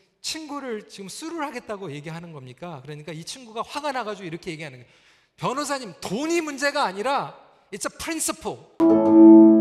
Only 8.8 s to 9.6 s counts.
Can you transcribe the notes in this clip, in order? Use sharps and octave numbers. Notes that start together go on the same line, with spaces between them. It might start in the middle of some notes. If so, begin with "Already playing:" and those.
Already playing: E3 B3 C#4 E4
A2 A4
A2